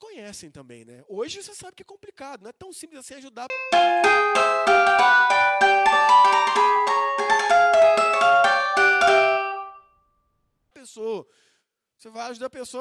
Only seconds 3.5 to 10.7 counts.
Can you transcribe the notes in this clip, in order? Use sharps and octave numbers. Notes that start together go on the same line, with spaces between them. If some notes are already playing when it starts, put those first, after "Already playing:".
Already playing: C5
F4 G#5
G#4 G5
C5 E5
G4 F5
G5
B4 F#5
D5 G5
G4 G5
A5
D5
B5
G4
A#5
C6
G#4 B5
C#5 A#5
G#4 G#5
A5
G#5
G#4 F5
E5
G#4
E5
C#5
F5
D5 G5
G4 F#5
F5
G4 E5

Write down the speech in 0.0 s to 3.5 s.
conhecem também, né? Hoje você sabe que é complicado, não é tão simples assim ajudar a